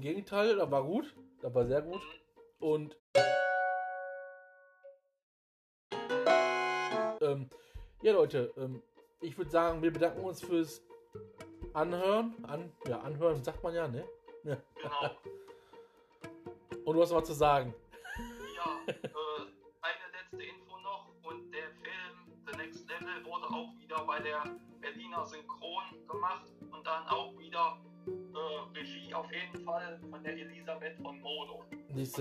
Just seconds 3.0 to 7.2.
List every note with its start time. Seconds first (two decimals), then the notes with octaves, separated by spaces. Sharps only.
3.15 C#5 F#5
5.92 F2 A#3 G#4
6.09 D3 C4 B4
6.26 F#4 E5 F#5 G#5 C6
6.91 A3 F4 G#5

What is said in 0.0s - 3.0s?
Gegenteil, da war gut. Da war sehr gut. Und